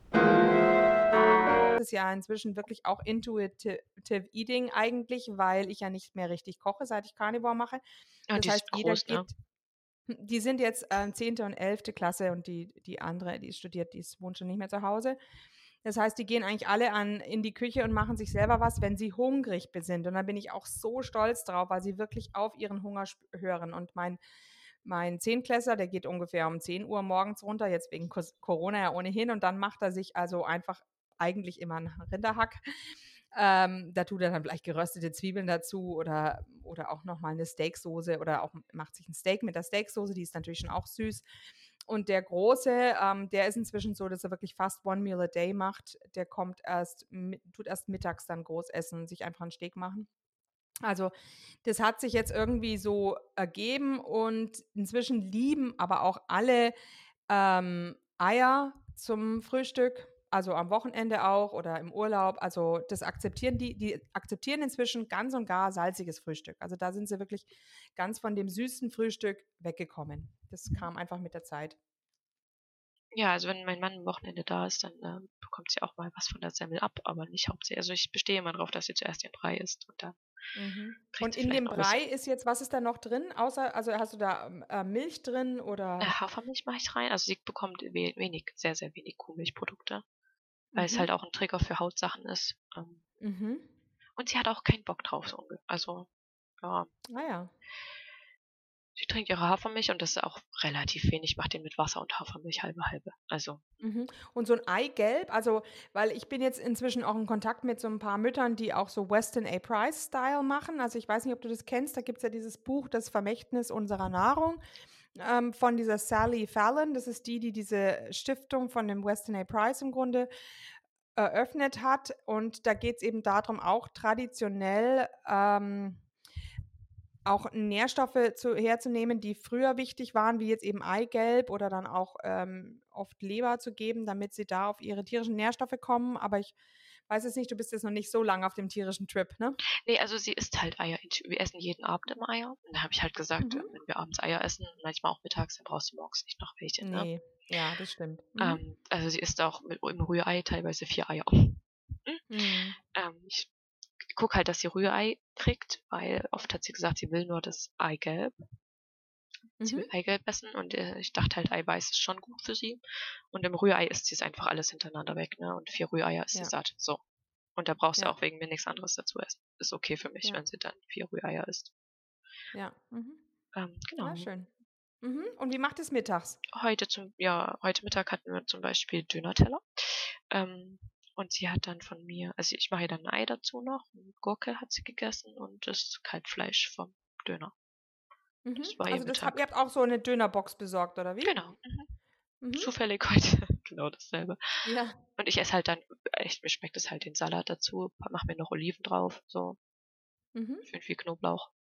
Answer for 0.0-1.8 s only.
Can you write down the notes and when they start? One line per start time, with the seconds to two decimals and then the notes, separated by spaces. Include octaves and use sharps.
0.14 E3 F3 G#3 A#3 F4 C5 F#5
0.50 E5
1.13 F#3 A3 D#4 F#4 B4
1.47 A#3 D4 A#4